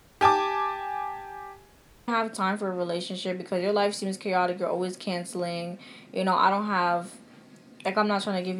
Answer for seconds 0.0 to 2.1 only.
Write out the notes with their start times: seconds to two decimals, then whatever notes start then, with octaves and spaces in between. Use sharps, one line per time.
0.21 G4 G#5 A5 D6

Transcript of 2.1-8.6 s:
have time for a relationship? Because your life seems chaotic. You're always canceling. You know, I don't have, like, I'm not trying to give